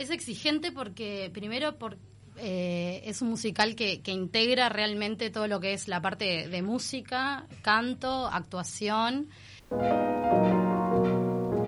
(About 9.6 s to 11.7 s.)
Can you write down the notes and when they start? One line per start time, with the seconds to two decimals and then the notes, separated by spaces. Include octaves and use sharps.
9.71 A#2 G#3 B3
9.80 F5
9.91 D#4 D#5
10.24 F5
10.31 A#2 F#3 A#3 D#4 D#5
10.51 F4 F5
10.71 F#4
10.91 B2 F#3 A#3
11.52 A#2 G#3 G#4